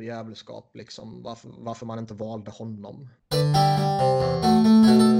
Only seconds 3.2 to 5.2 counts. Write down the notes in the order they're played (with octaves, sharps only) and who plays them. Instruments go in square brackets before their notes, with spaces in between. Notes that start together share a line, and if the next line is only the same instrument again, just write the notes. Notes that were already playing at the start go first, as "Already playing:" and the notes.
[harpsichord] D3 B4 D5
G3 E4 G4
G3
C3
E2
A3 F#4
A3
E4
B2 F#4
A4